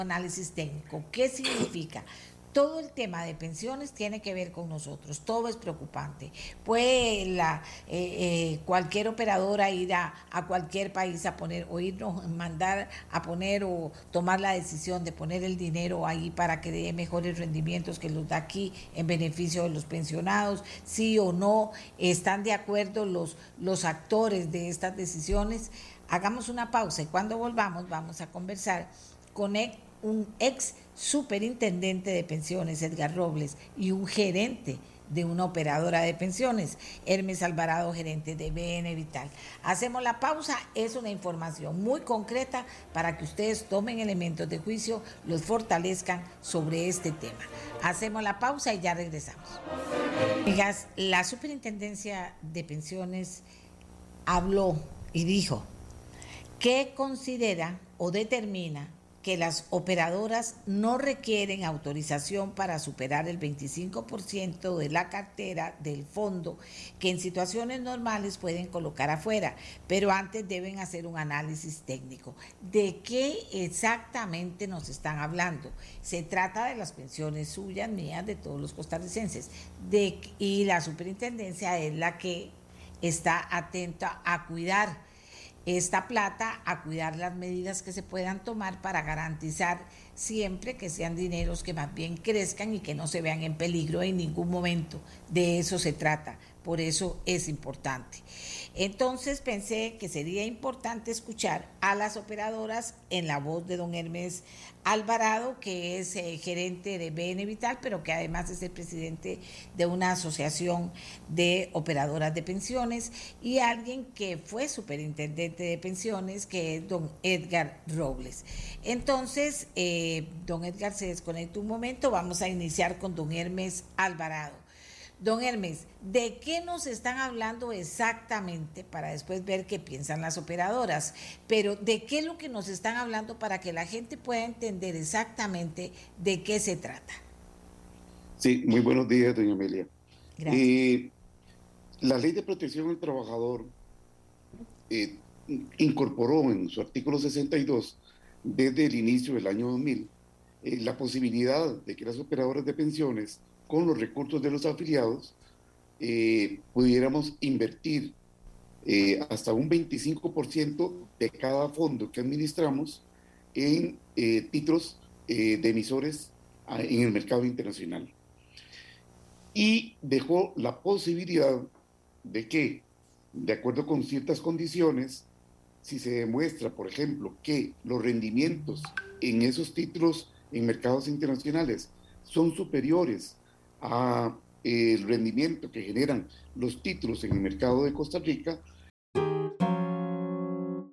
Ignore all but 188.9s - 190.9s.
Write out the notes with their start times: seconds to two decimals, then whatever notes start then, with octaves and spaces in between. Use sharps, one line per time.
189.15 D#3 G4 G#4
189.60 F3 F#3 C#4 F5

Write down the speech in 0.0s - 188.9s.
análisis técnico. ¿Qué significa? Todo el tema de pensiones tiene que ver con nosotros, todo es preocupante. Puede eh, eh, cualquier operadora ir a, cualquier país a poner o irnos, mandar a poner o tomar la decisión de poner el dinero ahí para que dé mejores rendimientos que los da aquí en beneficio de los pensionados, sí o no, están de acuerdo los, los actores de estas decisiones. Hagamos una pausa y cuando volvamos vamos a conversar con un ex superintendente de pensiones, Edgar Robles, y un gerente de una operadora de pensiones, Hermes Alvarado, gerente de BN Vital. Hacemos la pausa, es una información muy concreta para que ustedes tomen elementos de juicio, los fortalezcan sobre este tema. Hacemos la pausa y ya regresamos. Amigas, la superintendencia de pensiones habló y dijo que considera o determina que las operadoras no requieren autorización para superar el 25% de la cartera del fondo que en situaciones normales pueden colocar afuera, pero antes deben hacer un análisis técnico. ¿De qué exactamente nos están hablando? Se trata de las pensiones suyas, mías, de todos los costarricenses. De, y la superintendencia es la que está atenta a cuidar esta plata a cuidar las medidas que se puedan tomar para garantizar siempre que sean dineros que más bien crezcan y que no se vean en peligro en ningún momento. De eso se trata, por eso es importante. Entonces pensé que sería importante escuchar a las operadoras en la voz de don Hermes Alvarado, que es eh, gerente de BN Vital, pero que además es el presidente de una asociación de operadoras de pensiones, y alguien que fue superintendente de pensiones, que es don Edgar Robles. Entonces, eh, don Edgar se desconecta un momento, vamos a iniciar con don Hermes Alvarado. Don Hermes, ¿de qué nos están hablando exactamente para después ver qué piensan las operadoras? Pero ¿de qué es lo que nos están hablando para que la gente pueda entender exactamente de qué se trata? Sí, muy buenos días, doña Amelia. Gracias. Eh, la ley de protección del trabajador eh, incorporó en su artículo 62, desde el inicio del año 2000, eh, la posibilidad de que las operadoras de pensiones con los recursos de los afiliados, eh, pudiéramos invertir eh, hasta un 25% de cada fondo que administramos en eh, títulos de emisores ah, en el mercado internacional. Y dejó la posibilidad de que, de acuerdo con ciertas condiciones, si se demuestra, por ejemplo, que los rendimientos en esos títulos en mercados internacionales son superiores a el rendimiento que generan los títulos en el mercado de Costa Rica,